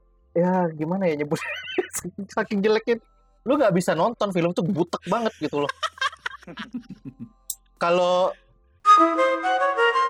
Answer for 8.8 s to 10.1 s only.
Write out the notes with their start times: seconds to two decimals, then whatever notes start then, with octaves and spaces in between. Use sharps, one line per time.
8.86 D#6
8.99 E4
9.17 C5
9.43 F#5
9.60 C#5
9.76 A#4
9.94 C6